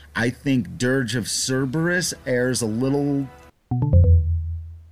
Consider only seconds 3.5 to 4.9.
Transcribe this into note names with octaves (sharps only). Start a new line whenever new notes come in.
B2
D3
F2
E2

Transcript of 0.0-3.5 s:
I think Dirge of Cerberus errs a little